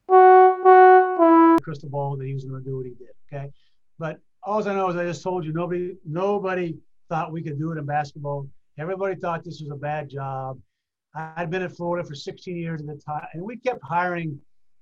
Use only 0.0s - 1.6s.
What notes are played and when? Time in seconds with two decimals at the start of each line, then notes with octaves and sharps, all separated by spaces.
0.11 F#4
0.64 F#4
1.19 E4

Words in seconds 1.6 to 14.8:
crystal ball that he was going to do what he did. Okay. But all I know is I just told you nobody nobody thought we could do it in basketball. Everybody thought this was a bad job. I'd been in Florida for 16 years at the time, and we kept hiring